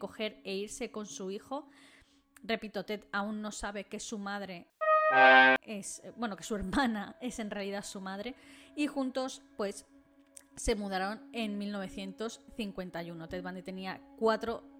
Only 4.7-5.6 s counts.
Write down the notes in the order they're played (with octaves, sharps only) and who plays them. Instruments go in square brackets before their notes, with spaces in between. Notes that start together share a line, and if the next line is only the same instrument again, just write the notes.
[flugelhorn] D#5
[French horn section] C3 [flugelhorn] G5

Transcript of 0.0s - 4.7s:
coger e irse con su hijo. Repito, Ted aún no sabe que su madre